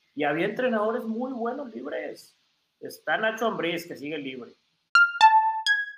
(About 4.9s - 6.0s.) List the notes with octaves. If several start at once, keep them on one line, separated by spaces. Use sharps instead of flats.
F6
A5
G#6